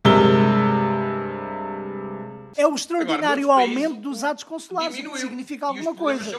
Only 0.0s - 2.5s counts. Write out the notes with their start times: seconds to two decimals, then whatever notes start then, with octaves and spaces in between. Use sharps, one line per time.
0.05 G2 C3 G#3 A#4 G7